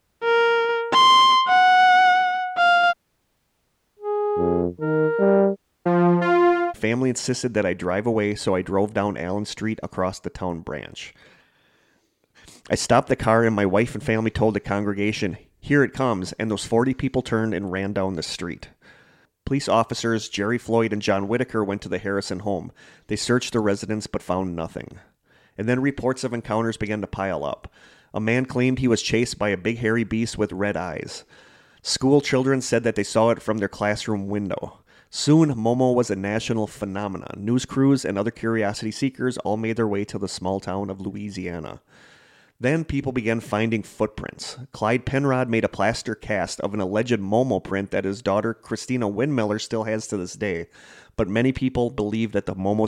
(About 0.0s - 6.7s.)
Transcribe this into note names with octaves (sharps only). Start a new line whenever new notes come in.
A#4
C6
F#5
F5
G#4
F2
D#3 A#4
G3
F3
F4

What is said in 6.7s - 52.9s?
family insisted that I drive away, so I drove down Allen Street across the town branch. I stopped the car, and my wife and family told the congregation, Here it comes, and those 40 people turned and ran down the street. Police officers Jerry Floyd and John Whitaker went to the Harrison home. They searched the residence but found nothing. And then reports of encounters began to pile up. A man claimed he was chased by a big hairy beast with red eyes. School children said that they saw it from their classroom window. Soon, Momo was a national phenomenon. News crews and other curiosity seekers all made their way to the small town of Louisiana. Then people began finding footprints. Clyde Penrod made a plaster cast of an alleged Momo print that his daughter Christina Windmiller still has to this day, but many people believe that the Momo